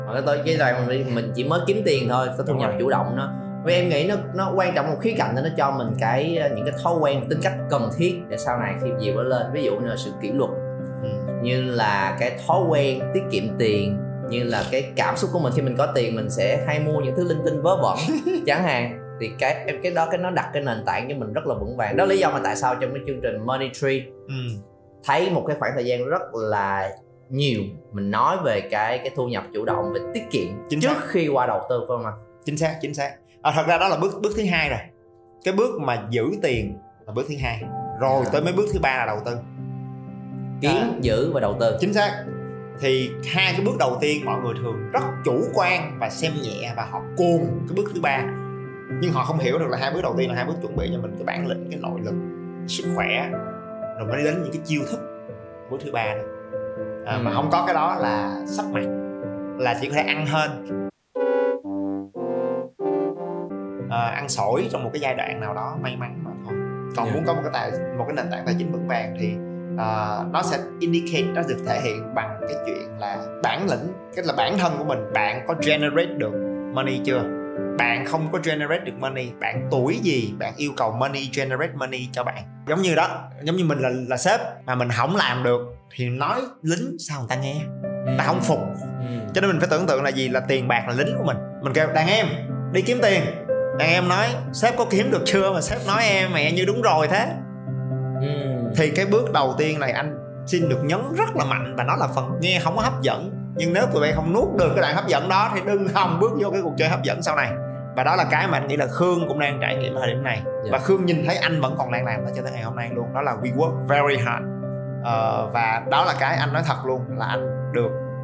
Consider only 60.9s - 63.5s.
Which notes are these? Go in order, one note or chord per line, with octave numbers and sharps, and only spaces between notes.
C4 C#4 G4 G#4 B4
G2 D4
C3 F3 B3 F4 A#4 C5
D#3 F3 D4 G4
F3 G3 D4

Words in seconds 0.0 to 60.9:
Hoặc là tôi cái đoạn mình mình chỉ mới kiếm tiền thôi, có thu nhập chủ động nó. Vì em nghĩ nó nó quan trọng một khía cạnh là nó cho mình cái những cái thói quen tính cách cần thiết để sau này khi diều nó lên ví dụ như là sự kỷ luật ừ. như là cái thói quen tiết kiệm tiền như là cái cảm xúc của mình khi mình có tiền mình sẽ hay mua những thứ linh tinh vớ vẩn chẳng hạn thì cái em cái đó cái nó đặt cái nền tảng cho mình rất là vững vàng đó lý do mà tại sao trong cái chương trình Money Tree Ừ. thấy một cái khoảng thời gian rất là nhiều mình nói về cái cái thu nhập chủ động về tiết kiệm Chính trước xác. khi qua đầu tư phải không ạ? chính xác chính xác à, thật ra đó là bước bước thứ hai rồi cái bước mà giữ tiền là bước thứ hai rồi tới mấy bước thứ ba là đầu tư Kiếm, À. giữ và đầu tư. chính xác thì hai cái bước đầu tiên mọi người thường rất chủ quan và xem nhẹ và họ cuồng cái bước thứ ba nhưng họ không hiểu được là hai bước đầu tiên là hai bước chuẩn bị cho mình cái bản lĩnh cái nội lực sức khỏe rồi mới đến những cái chiêu thức bước thứ ba đó à, mà Ừ. không có cái đó là sắp mặt là chỉ có thể ăn hên